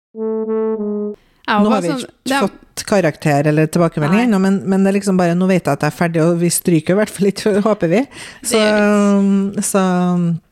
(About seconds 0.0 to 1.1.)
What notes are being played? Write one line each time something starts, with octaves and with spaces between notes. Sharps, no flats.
A3
A3
G#3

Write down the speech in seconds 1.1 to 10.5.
Nå har vi sånn- ikke det er- fått karakter eller tilbakemelding ennå, men, men det er liksom bare, nå vet jeg at jeg er ferdig, og vi stryker i hvert fall ikke, håper vi. Så, Det så